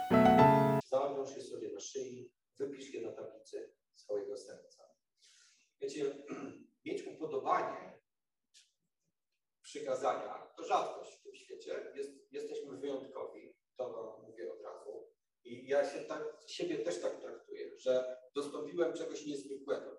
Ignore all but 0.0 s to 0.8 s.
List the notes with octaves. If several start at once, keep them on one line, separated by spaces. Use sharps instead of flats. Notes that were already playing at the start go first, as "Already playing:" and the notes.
Already playing: F#5
B2 F#3 A3 E5
F#5
C#3 A3 E5 A5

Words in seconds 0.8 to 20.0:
Zawiąż je sobie na szyi, wypisz je na tablicy swojego serca. Wiecie, mieć upodobanie przykazania to rzadkość w tym świecie. Jest, jesteśmy wyjątkowi, to wam mówię od razu. I ja się tak, siebie też tak traktuję, że dostąpiłem czegoś niezwykłego.